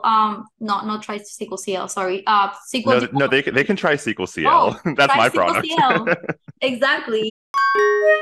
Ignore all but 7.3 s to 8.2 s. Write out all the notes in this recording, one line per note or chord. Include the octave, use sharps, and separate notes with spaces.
C#6 G6
G#4 A#6
D#5